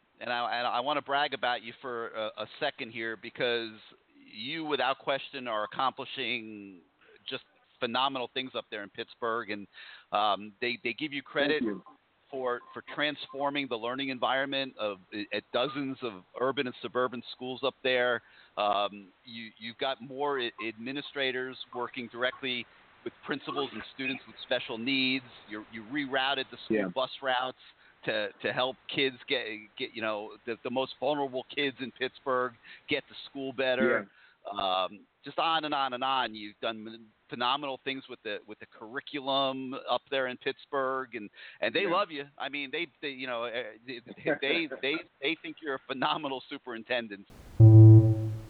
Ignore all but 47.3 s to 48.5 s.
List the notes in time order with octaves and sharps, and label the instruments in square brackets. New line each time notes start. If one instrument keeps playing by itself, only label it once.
[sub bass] A2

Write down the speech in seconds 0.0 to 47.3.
and I, I want to brag about you for a, a second here because you, without question, are accomplishing just phenomenal things up there in Pittsburgh, and um, they they give you credit for for transforming the learning environment of at dozens of urban and suburban schools up there. Um, you you've got more administrators working directly with principals and students with special needs. You you rerouted the school Yeah. bus routes to to help kids get get you know the the most vulnerable kids in Pittsburgh get to school better. Um, just on and on and on. You've done phenomenal things with the with the curriculum up there in Pittsburgh, and and they Yeah. love you. I mean, they, they you know eh, they they they they think you're a phenomenal superintendent.